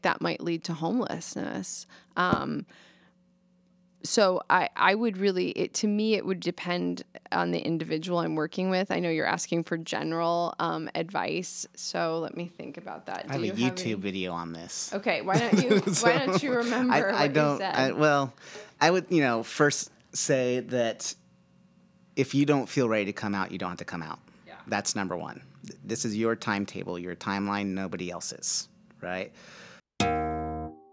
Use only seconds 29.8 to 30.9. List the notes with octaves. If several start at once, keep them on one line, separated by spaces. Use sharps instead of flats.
D#2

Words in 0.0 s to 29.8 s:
that might lead to homelessness. Um, so I, I would really it to me it would depend on the individual I'm working with. I know you're asking for general um, advice, so let me think about that. I have Do a you YouTube any- video on this. Okay, why don't you why don't you remember I, what I don't. you said? I, well, I would, you know, first say that if you don't feel ready to come out, you don't have to come out. Yeah. That's number one. This is your timetable, your timeline, nobody else's, right?